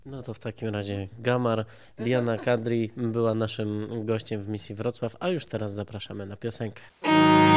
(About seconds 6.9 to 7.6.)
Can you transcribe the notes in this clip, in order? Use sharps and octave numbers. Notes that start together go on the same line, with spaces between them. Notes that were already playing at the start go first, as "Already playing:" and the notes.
G#2 D#3 F#3 D#4